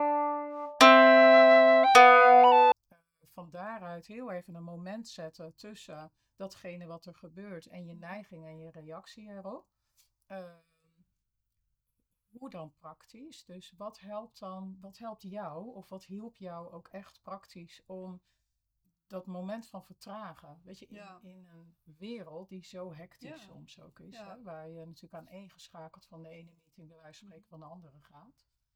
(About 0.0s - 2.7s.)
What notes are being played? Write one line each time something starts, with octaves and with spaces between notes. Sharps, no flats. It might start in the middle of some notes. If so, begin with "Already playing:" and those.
Already playing: D4
C4 E5
G5
B3 F5
B5
A5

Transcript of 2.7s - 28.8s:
Van daaruit heel even een moment zetten tussen datgene wat er gebeurt en je Mhm. neiging en je reactie erop. Ehm, hoe dan praktisch? Dus wat helpt dan, wat helpt jou of wat hielp jou ook echt praktisch om dat moment van vertragen? Weet je, in, Ja. in een wereld die zo hectisch Ja. soms ook is, Ja. hè, waar je natuurlijk aan één geschakeld van de ene meeting bij wijze van spreken van de andere gaat.